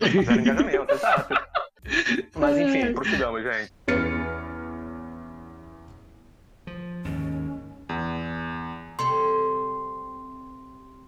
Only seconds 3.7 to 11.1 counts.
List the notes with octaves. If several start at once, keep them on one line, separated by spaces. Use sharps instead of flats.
E2 C#4 B4 F6 A6 C#7
F3
D#2 G#2 C#4
E2
C3 G3 A4 C6